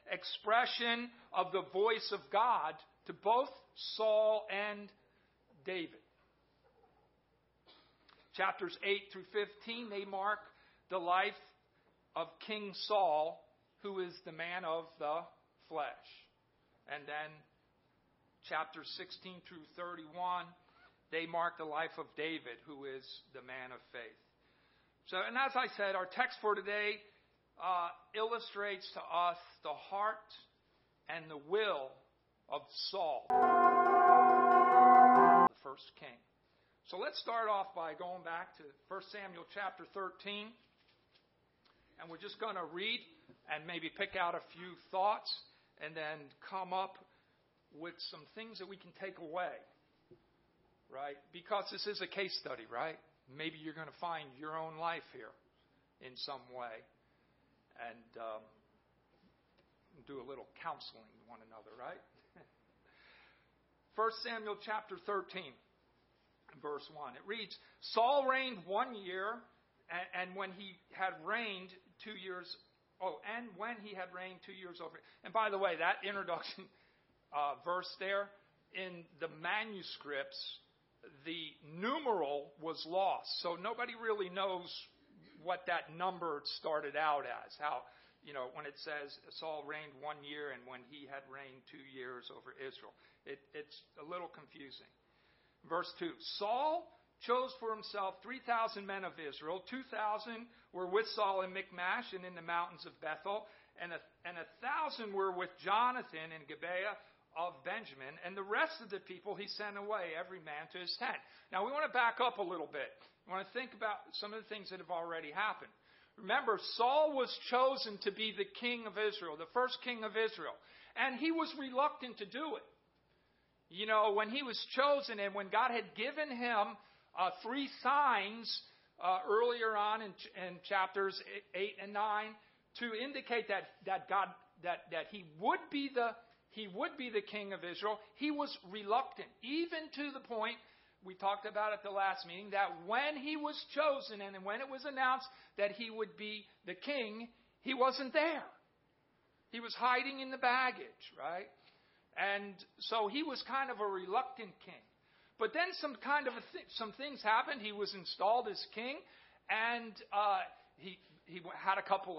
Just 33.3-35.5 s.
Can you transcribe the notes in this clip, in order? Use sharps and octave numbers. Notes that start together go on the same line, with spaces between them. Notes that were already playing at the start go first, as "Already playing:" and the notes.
Already playing: B3 G4 A4
F4
F4
F4 G4
B3
F4
F4
B3
B3
F3 G4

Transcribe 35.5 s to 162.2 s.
the first king. So let's start off by going back to 1 Samuel chapter 13. And we're just going to read and maybe pick out a few thoughts and then come up with some things that we can take away. Right? Because this is a case study, right? Maybe you're going to find your own life here in some way and um, do a little counseling with one another, right? 1 Samuel chapter 13 verse 1. It reads Saul reigned one year, and, and when he had reigned two years, oh, and when he had reigned two years over. And by the way, that introduction uh, verse there, in the manuscripts, the numeral was lost. So nobody really knows what that number started out as. How, you know, when it says Saul reigned one year and when he had reigned two years over Israel. It, it's a little confusing. Verse 2 Saul chose for himself 3,000 men of Israel. 2,000 were with Saul in Michmash and in the mountains of Bethel, and a, and a thousand were with Jonathan in Gibeah of Benjamin, and the rest of the people he sent away, every man to his tent. Now we want to back up a little bit. We want to think about some of the things that have already happened. Remember, Saul was chosen to be the king of Israel, the first king of Israel, and he was reluctant to do it. You know, when he was chosen and when God had given him uh, three signs uh, earlier on in, in chapters 8 and 9 to indicate that, that God that, that he would be the he would be the king of Israel, he was reluctant, even to the point we talked about at the last meeting that when he was chosen and when it was announced that he would be the king, he wasn't there. He was hiding in the baggage, right? And so he was kind of a reluctant king. But then some kind of th- some things happened. He was installed as king, and uh, he he had a couple